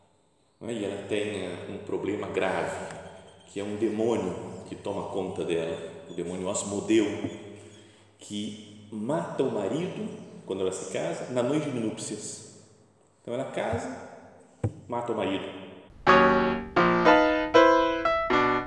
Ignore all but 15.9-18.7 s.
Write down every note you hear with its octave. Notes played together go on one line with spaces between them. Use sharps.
D#2 F#3 C#4 C#5 D#6
A#1 F3
D#4 B4 F5 A5 B5
E4 B4 C5
E5
B2 D4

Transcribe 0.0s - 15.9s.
E ela tem eh, um problema grave, que é um demônio que toma conta dela, o demônio Asmodeu, que mata o marido quando ela se casa na noite de núpcias. Então ela casa, mata o marido,